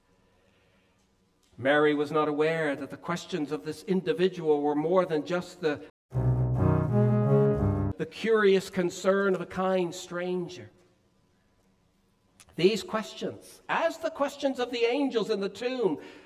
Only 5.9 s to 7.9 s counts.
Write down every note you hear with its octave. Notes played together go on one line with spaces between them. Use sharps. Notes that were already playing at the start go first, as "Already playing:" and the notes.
B1 C3
F#2 D#3
B2 G#3
C#3 G#3
C#2 G2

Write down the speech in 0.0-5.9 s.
Mary was not aware that the questions of this individual were more than just the,